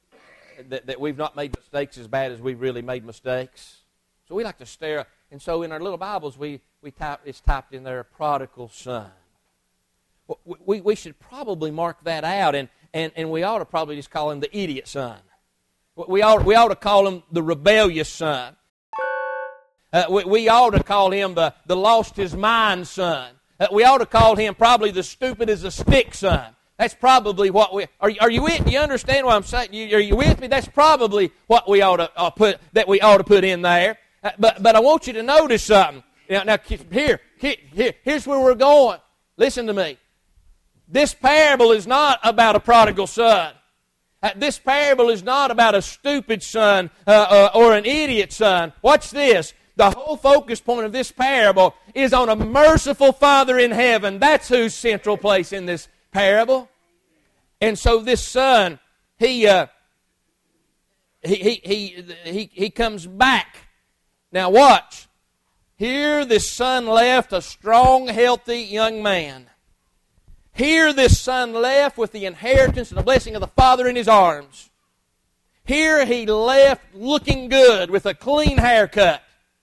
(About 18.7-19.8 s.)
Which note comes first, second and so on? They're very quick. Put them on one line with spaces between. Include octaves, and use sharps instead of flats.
A5 C#6 C5 F#6 C#5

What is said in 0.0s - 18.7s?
that, that we've not made mistakes as bad as we've really made mistakes. So we like to stare. And so in our little Bibles, we, we type, it's typed in there, prodigal son. We, we should probably mark that out, and, and, and we ought to probably just call him the idiot son. We ought, we ought to call him the rebellious son.